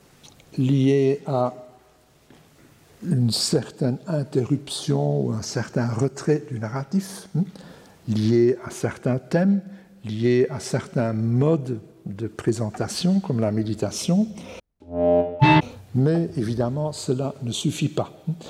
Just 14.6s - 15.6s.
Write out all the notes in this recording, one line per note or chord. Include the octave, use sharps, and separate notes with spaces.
F2
D#2 D#4 A5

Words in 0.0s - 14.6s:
lié à une certaine interruption ou un certain retrait du narratif. Hmm, liées à certains thèmes, liés à certains modes de présentation, comme la méditation,